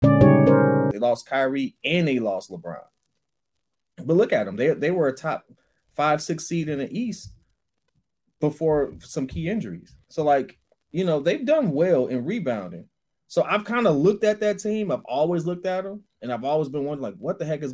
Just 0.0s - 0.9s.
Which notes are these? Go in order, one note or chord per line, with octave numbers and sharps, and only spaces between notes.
A#2 D3 G#3 C#4 D5
C#3 G3 D#4 G4 C#5
C#4 A#4 C5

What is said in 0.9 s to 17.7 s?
They lost Kyrie and they lost LeBron. But look at them; they they were a top five, six seed in the East before some key injuries. So like you know they've done well in rebounding. So I've kind of looked at that team. I've always looked at them, and I've always been wondering like, what the heck is